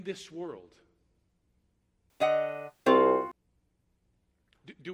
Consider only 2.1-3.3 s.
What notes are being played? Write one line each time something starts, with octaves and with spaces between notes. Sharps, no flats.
D3 D#5 F#5
C2 C4 F4 F#4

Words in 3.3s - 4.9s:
Do, do